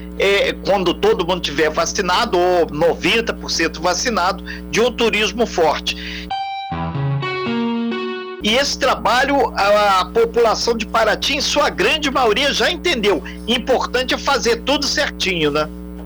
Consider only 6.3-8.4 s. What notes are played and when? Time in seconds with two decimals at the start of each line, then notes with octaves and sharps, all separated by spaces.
6.31 G5
6.72 E2
6.95 C#3
7.22 F#4
7.46 A#3
7.92 F#4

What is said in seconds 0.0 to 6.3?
é, quando todo mundo tiver vacinado, ou 90% vacinado, de um turismo forte.